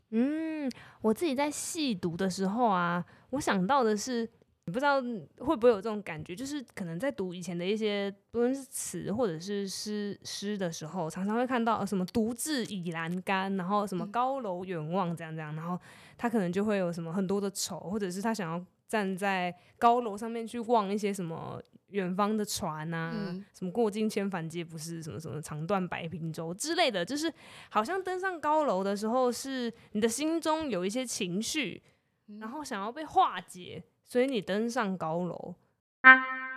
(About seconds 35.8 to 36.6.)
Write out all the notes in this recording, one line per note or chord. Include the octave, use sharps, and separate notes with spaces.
C4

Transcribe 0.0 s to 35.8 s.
嗯，我自己在细读的时候啊，我想到的是，你不知道会不会有这种感觉，就是可能在读以前的一些不论是词或者是诗诗的时候，常常会看到什么独自倚栏杆，然后什么高楼远望这样这样，然后他可能就会有什么很多的愁，或者是他想要。站在高楼上面去望一些什么远方的船啊，嗯、什么过尽千帆皆不是，什么什么长断白平洲之类的，就是好像登上高楼的时候，是你的心中有一些情绪，嗯、然后想要被化解，所以你登上高楼，